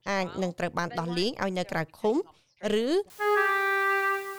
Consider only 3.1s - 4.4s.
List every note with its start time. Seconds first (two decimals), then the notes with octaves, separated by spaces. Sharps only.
3.20 G#4
3.36 G4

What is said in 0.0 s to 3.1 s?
អាចនឹងត្រូវបានដោះលែងឲ្យនៅក្រៅឃុំឬ